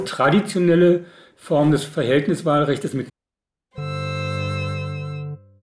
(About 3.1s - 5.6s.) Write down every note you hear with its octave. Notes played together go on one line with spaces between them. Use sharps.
G2 D3 C5 E6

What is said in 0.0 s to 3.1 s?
traditionelle Form des Verhältniswahlrechts mit